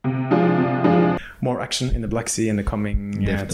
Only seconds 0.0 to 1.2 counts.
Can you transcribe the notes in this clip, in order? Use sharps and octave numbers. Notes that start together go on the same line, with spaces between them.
C3
F3 G#3 D4 F4
C3
F3 G#3 D4 F4